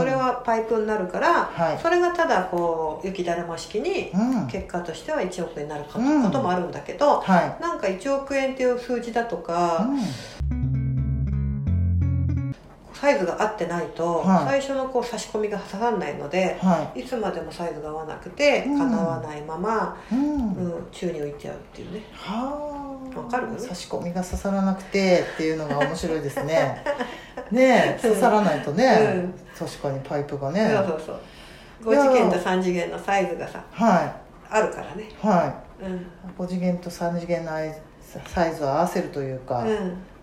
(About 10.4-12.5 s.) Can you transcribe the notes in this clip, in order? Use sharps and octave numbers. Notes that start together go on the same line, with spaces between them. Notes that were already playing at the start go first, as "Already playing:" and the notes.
Already playing: C#2
B3
C3
A3
C#2 A3
G3
C#3 G#3
F2 A3
C3 C#4
D4
C#4